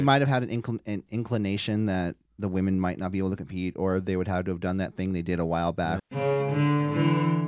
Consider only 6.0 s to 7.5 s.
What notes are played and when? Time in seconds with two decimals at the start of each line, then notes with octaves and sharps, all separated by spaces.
6.12 C#3
6.52 D3
6.92 D3 E3